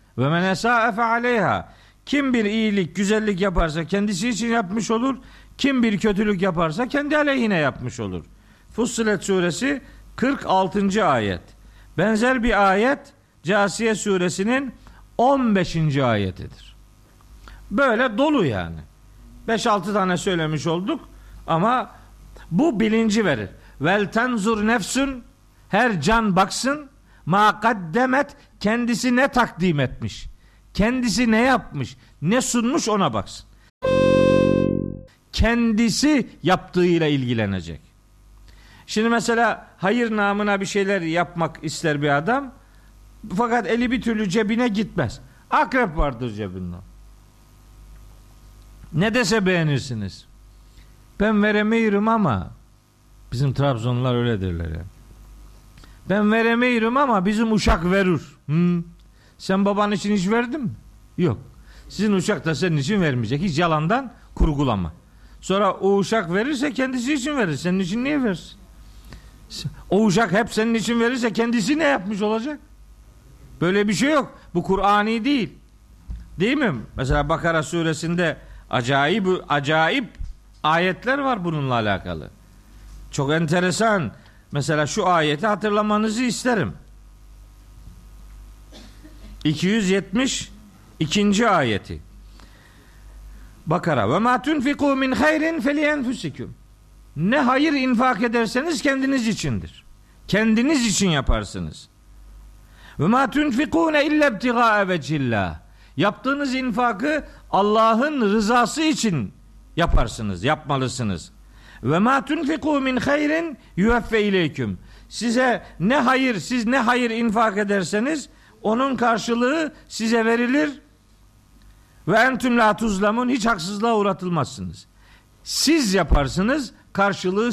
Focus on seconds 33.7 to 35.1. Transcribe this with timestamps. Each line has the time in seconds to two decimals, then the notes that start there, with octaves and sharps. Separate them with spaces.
33.84 F#1 C5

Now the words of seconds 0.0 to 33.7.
ve men esa'e aleyha. Kim bir iyilik, güzellik yaparsa kendisi için yapmış olur. Kim bir kötülük yaparsa kendi aleyhine yapmış olur. Fussilet suresi 46. ayet. Benzer bir ayet Casiye suresinin 15. ayetidir. Böyle dolu yani. 5-6 tane söylemiş olduk ama bu bilinci verir. Vel tenzur nefsün her can baksın ma kaddemet kendisi ne takdim etmiş. Kendisi ne yapmış, ne sunmuş ona baksın.